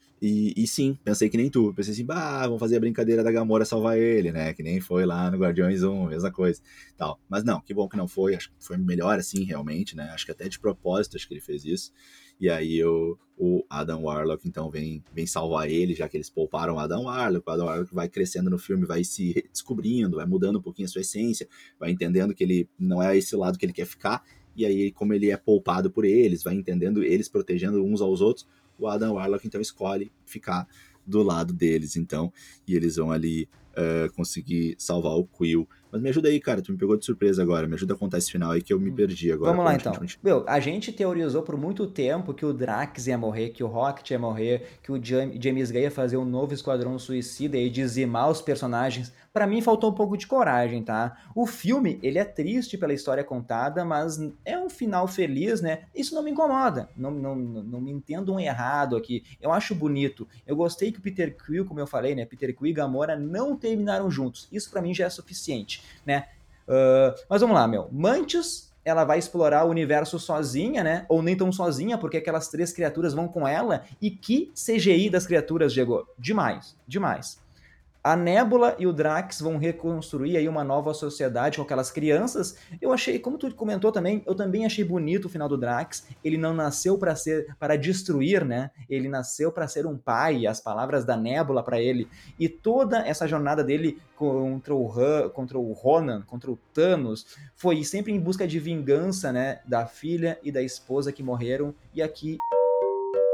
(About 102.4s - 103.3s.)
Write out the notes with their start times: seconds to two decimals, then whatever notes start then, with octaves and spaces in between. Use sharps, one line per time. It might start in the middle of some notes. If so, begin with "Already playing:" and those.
Already playing: A#5
102.52 B4 D5
102.82 G4
103.14 B4 D5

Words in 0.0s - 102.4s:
E, e sim, pensei que nem tu. Pensei assim, bah, vamos fazer a brincadeira da Gamora salvar ele, né? Que nem foi lá no Guardiões 1, mesma coisa. tal. Mas não, que bom que não foi. Acho que foi melhor assim, realmente, né? Acho que até de propósito, acho que ele fez isso. E aí o, o Adam Warlock então vem, vem salvar ele, já que eles pouparam o Adam Warlock. O Adam Warlock vai crescendo no filme, vai se descobrindo, vai mudando um pouquinho a sua essência, vai entendendo que ele não é esse lado que ele quer ficar. E aí, como ele é poupado por eles, vai entendendo eles protegendo uns aos outros, o Adam Warlock então escolhe ficar do lado deles, então, e eles vão ali uh, conseguir salvar o Quill. Mas me ajuda aí, cara, tu me pegou de surpresa agora. Me ajuda a contar esse final aí que eu me perdi agora. Vamos lá então. Gente... Meu, a gente teorizou por muito tempo que o Drax ia morrer, que o Rocket ia morrer, que o James Gunn ia fazer um novo Esquadrão Suicida e dizimar os personagens. Para mim faltou um pouco de coragem, tá? O filme, ele é triste pela história contada, mas é um final feliz, né? Isso não me incomoda. Não, não, não me entendam errado aqui. Eu acho bonito. Eu gostei que o Peter Quill, como eu falei, né? Peter Quill e Gamora não terminaram juntos. Isso para mim já é suficiente né? Uh, mas vamos lá, meu. Mantis, ela vai explorar o universo sozinha, né? Ou nem tão sozinha, porque aquelas três criaturas vão com ela. E que CGI das criaturas, Diego? Demais, demais. A Nebula e o Drax vão reconstruir aí uma nova sociedade com aquelas crianças. Eu achei, como tu comentou também, eu também achei bonito o final do Drax. Ele não nasceu para ser para destruir, né? Ele nasceu para ser um pai, as palavras da Nebula para ele. E toda essa jornada dele contra o, Han, contra o Ronan, contra o Thanos, foi sempre em busca de vingança, né, da filha e da esposa que morreram, e aqui